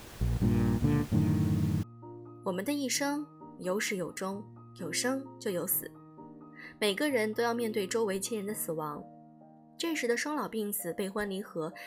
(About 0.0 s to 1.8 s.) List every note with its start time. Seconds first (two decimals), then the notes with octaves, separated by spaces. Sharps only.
0.21 A#1
0.40 A#1 G2 A#2
0.81 C#2 A#2 D3
1.12 F#2 A2 D3 D#3